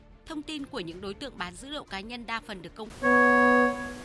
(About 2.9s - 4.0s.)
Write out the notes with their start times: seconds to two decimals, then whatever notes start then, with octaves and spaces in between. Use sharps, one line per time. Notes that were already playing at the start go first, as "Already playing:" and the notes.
3.04 B3 C#5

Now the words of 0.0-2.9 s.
Thông tin của những đối tượng bán dữ liệu cá nhân đa phần được công